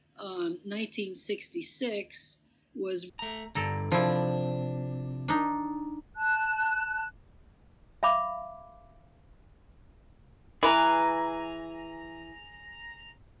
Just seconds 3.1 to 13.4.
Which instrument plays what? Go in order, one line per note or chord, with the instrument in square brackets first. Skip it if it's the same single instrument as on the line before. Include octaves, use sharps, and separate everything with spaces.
[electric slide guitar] A3 A#5
[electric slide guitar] G2 D3 [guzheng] A4 A#5
[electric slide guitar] C3 D4 [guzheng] F3 E4
[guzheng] D4 D#4
[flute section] A5 F#6
[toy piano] E5 F5 B5 D6
[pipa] E3 B4 [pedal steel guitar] G#4 A#5